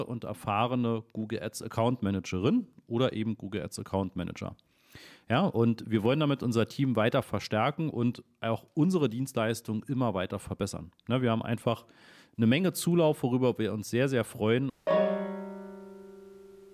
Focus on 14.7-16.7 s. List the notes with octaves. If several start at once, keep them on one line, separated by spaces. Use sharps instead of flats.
F#3 G3 C#5 D#5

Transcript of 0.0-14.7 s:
und erfahrene Google Ads Account Managerin oder eben Google Ads Account Manager. Ja, und wir wollen damit unser Team weiter verstärken und auch unsere Dienstleistung immer weiter verbessern. Ja, wir haben einfach eine Menge Zulauf, worüber wir uns sehr, sehr freuen.